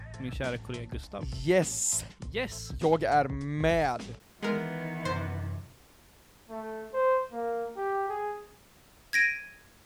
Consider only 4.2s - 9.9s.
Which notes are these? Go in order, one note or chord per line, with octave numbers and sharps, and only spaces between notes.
D#3 E3 G#3 B3 A#4
F#2 C3 C5
A3
C5
A#3
G4
G#4
G#6 A#6 D7 D#7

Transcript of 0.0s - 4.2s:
min kära kollega Gustav. Yes! Yes! Jag är med!